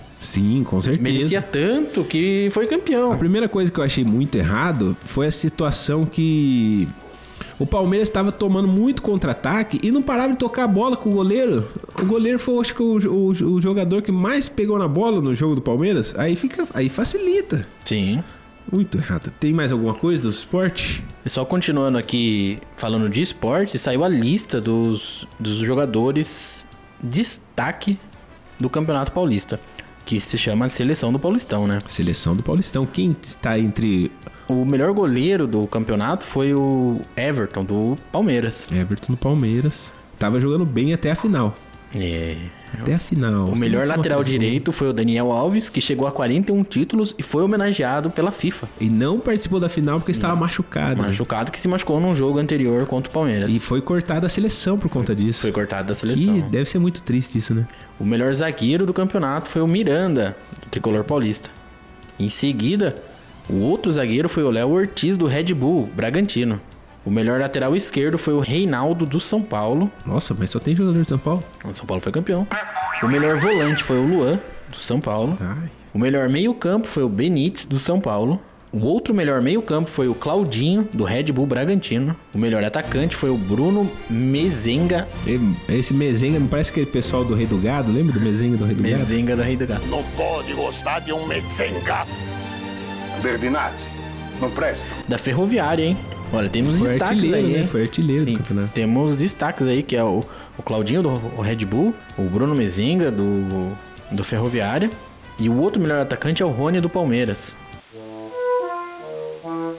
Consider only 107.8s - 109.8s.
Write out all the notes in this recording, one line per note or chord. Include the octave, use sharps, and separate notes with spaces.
A2
B4
F4
D#2
E3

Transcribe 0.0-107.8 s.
Sim, com certeza. Merecia tanto que foi campeão. A primeira coisa que eu achei muito errado foi a situação que o Palmeiras estava tomando muito contra-ataque e não parava de tocar a bola com o goleiro. O goleiro foi, acho que, o, o- o jogador que mais pegou na bola no jogo do Palmeiras. Aí fica, aí facilita. Sim. Muito errado. Tem mais alguma coisa do esporte? E só continuando aqui falando de esporte, saiu a lista dos, dos jogadores destaque do Campeonato Paulista, que se chama Seleção do Paulistão, né? Seleção do Paulistão. Quem está entre O melhor goleiro do campeonato foi o Everton, do Palmeiras. Everton no Palmeiras? Tava jogando bem até a final. É. Até a final. O melhor lateral direito foi o Daniel Alves, que chegou a 41 títulos e foi homenageado pela FIFA. E não participou da final porque estava machucado. Machucado que se machucou num jogo anterior contra o Palmeiras. E foi cortada a seleção por conta disso. Foi cortado da Que seleção. deve ser muito triste isso, né? O melhor zagueiro do campeonato foi o Miranda, do tricolor paulista. Em seguida, o outro zagueiro foi o Léo Ortiz, do Red Bull, Bragantino. O melhor lateral esquerdo foi o Reinaldo, do São Paulo. Nossa, mas só tem jogador de São Paulo. O São Paulo foi campeão. O melhor volante foi o Luan, do São Paulo. Ai. O melhor meio-campo foi o Benítez, do São Paulo. O outro melhor meio-campo foi o Claudinho, do Red Bull Bragantino. O melhor atacante foi o Bruno Mezenga. Esse Mezenga me parece aquele pessoal do Rei do Gado. Lembra do Mezenga do Rei do Gado? Mezenga da Rei do Gado. Não pode gostar de um metzenga. Verdinati, não presta. Da Ferroviária, hein? Olha, temos Foi destaques artilheiro, aí, né? Foi artilheiro do Sim, campeonato. Temos destaques aí, que é o, o Claudinho do o Red Bull, o Bruno Mezenga do, do Ferroviária e o outro melhor atacante é o Rony do Palmeiras.